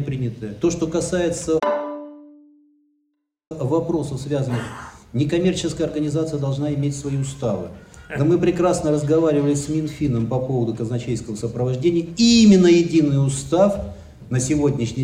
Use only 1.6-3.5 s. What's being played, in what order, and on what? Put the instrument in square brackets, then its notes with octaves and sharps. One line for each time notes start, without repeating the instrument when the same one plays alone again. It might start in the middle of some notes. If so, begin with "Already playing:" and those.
[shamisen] D4 B5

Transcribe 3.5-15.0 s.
вопросов, связанных, некоммерческая организация должна иметь свои уставы. Но мы прекрасно разговаривали с Минфином по поводу казначейского сопровождения. И именно единый устав на сегодняшний